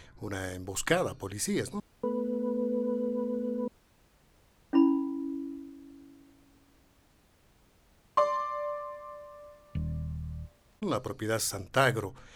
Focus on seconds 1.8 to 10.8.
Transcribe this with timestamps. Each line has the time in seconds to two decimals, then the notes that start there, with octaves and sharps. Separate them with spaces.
2.03 A3 B3 B4
4.73 C#4 E4 B5
8.17 D5 C6
9.75 D#1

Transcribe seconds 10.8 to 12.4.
la propiedad Santagro